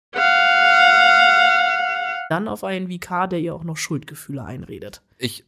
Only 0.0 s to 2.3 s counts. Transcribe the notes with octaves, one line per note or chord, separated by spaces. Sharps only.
F5 F#5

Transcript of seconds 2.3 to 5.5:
dann auf einen Vikar, der ihr auch noch Schuldgefühle einredet. Ich